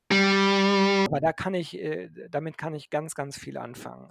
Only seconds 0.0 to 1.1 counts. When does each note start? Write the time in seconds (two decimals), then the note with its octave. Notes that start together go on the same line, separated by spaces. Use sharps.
0.12 G3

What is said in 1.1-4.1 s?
Aber da kann ich, äh, damit kann ich ganz, ganz viel anfangen.